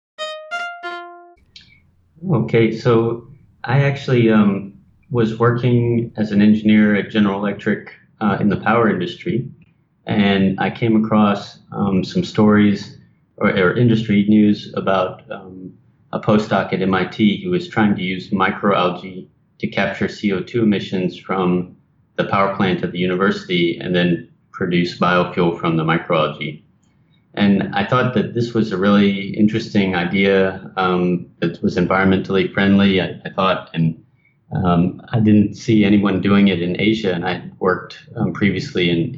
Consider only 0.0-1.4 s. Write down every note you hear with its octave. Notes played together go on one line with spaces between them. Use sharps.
D#5
F5
F4